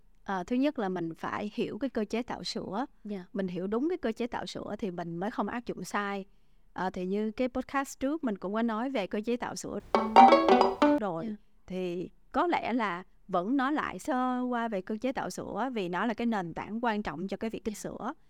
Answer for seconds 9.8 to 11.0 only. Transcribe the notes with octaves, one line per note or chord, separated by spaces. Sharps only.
A3
B3 G5 A#5
E4 C#5
G3 B3
B5
D4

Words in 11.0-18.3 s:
rồi yeah. Dạ. thì có lẽ là vẫn nói lại sơ qua về cơ chế tạo sữa vì nó là cái nền tảng quan trọng cho cái việc kích sữa